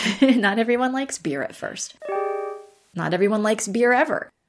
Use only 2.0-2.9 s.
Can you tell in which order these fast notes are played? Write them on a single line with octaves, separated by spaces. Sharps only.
D#5 D5 G4 G5 G#4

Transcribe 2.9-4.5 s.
Not everyone likes beer ever.